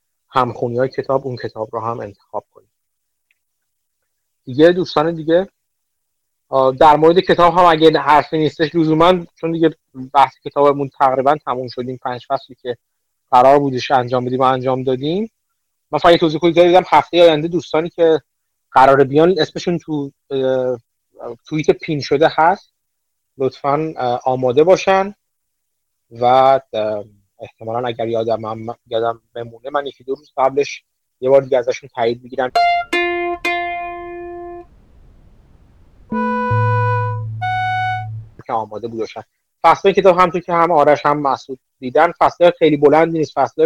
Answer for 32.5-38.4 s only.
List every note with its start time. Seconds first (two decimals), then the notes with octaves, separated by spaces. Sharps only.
32.56 F5
32.93 F4
33.45 F4
36.12 A3 B4
36.51 A2
37.42 F#5